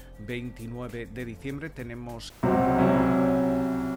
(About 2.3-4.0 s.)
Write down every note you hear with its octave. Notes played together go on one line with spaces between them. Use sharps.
C#2 C3 F#3 C4 F#4
C2 C3 F#3 C#4 E4